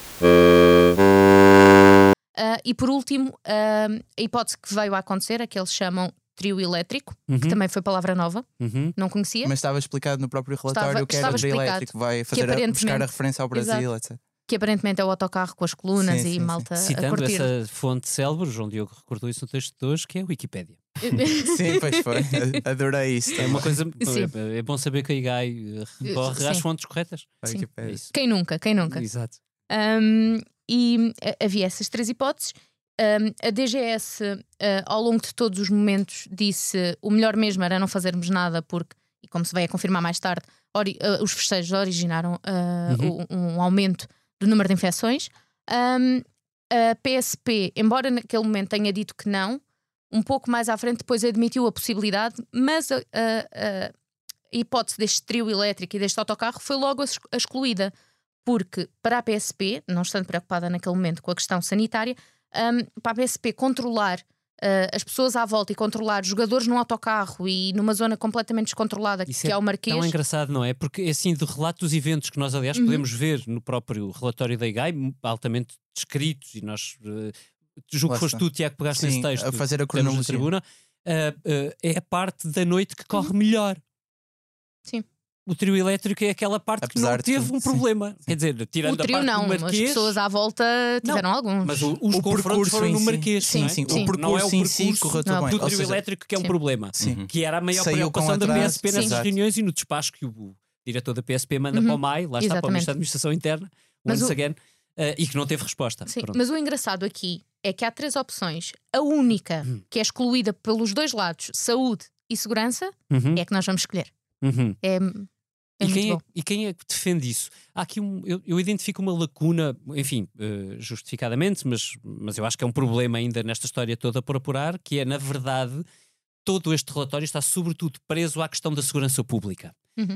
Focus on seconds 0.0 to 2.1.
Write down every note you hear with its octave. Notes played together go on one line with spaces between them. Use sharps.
F2
G2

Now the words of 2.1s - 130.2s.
Ah, e por último, ah, a hipótese que veio a acontecer, a que eles chamam trio elétrico, Uhum. que também foi palavra nova, Uhum. não conhecia. Mas estava explicado no próprio relatório Estava- que era o trio elétrico, vai fazer a, aparentemente- buscar a referência ao Brasil, etc. que aparentemente é o autocarro com as colunas Sim, e sim, malta a Citando curtir. essa fonte célebre, João Diogo recordou isso no texto de hoje, que é a Wikipédia. Sim, pois foi. Adorei isso. É uma coisa. Sim. É, é bom saber que a IGAI eh, recorre Sim. às fontes corretas. Sim. É. Quem nunca, quem nunca? Exato. Um, e uh, havia essas três hipóteses. Um, a DGS, uh, ao longo de todos os momentos, disse o melhor mesmo era não fazermos nada, porque, e como se vai a confirmar mais tarde, uh, os festejos originaram uh, Uhum. um, um aumento do número de infecções. Um, a PSP, embora naquele momento tenha dito que não, um pouco mais à frente depois admitiu a possibilidade, mas a, a- a- hipótese deste trio elétrico e deste autocarro foi logo ex- excluída porque para a PSP, não estando preocupada naquele momento com a questão sanitária, hum, para a PSP controlar uh, as pessoas à volta e controlar jogadores num autocarro e numa zona completamente descontrolada Isso que é, o Marquês. Tão engraçado, não é? Porque assim, do relato dos eventos que nós, aliás, Uhum. podemos ver no próprio relatório da IGAI, altamente descritos, e nós. eh, julgo que foste tu, Tiago, que pegaste Sim, nesse texto. a fazer a temos na cronologia. tribuna, eh, eh, é a parte da noite que corre melhor. Uhum. Sim. O trio elétrico é aquela parte que Apesar não de teve um sim. problema. Quer dizer, tirando o trio a parte não, do as Marquês. pessoas à volta tiveram alguns. Mas o- os O confrontos foram no. Marquês. Sim, não é? sim, sim. o percurso não é o em si percurso correu Não, tudo bem. do trio seja, elétrico que é um sim. problema. Sim. Que era a maior Saiu preocupação da PSP nessas exato. reuniões e no despacho que o diretor da PSP manda Uhum. para o MAI, lá está, para o Exatamente. Ministério da Administração Interna, once o- again, eh, e que não teve resposta. Sim, Pronto. mas o engraçado aqui é que há três opções. A única Hum. que é excluída pelos dois lados, saúde e segurança, Uhum, é a que nós vamos escolher. Uhum. É, é E quem é, e quem é que defende isso? Há aqui um. Eu, eu identifico uma lacuna, enfim, eh, justificadamente, mas, mas eu acho que é um problema ainda nesta história toda por apurar, que é, na verdade, todo este relatório está sobretudo preso à questão da segurança pública. Uhum.